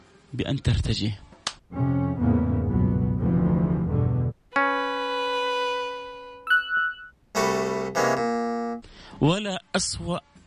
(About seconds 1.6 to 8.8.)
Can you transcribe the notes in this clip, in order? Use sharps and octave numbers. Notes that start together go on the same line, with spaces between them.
F2 C3 C#4
A1 E2 G#2 C#3 A#3 B3
G1 C#2 B2 F#3 B3
F1 D2 C3 E3 F3
E2 G2 B2 D3
C#4 B4
E6 F#6
C2 G3 A3 F#4 A4 B5
C3 E3 G#3 A#3 C#4
A#2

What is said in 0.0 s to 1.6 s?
بأن ترتجيه.